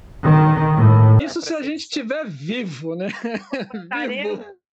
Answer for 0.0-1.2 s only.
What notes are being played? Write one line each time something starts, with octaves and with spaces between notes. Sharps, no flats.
D#3
A2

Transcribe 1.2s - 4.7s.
Isso se a gente estiver vivo, né? Estaremos,